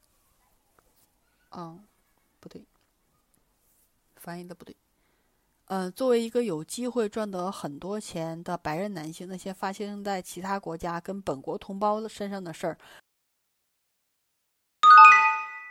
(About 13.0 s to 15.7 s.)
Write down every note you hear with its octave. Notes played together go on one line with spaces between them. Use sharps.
D#6
F#6
A5
D#7
B6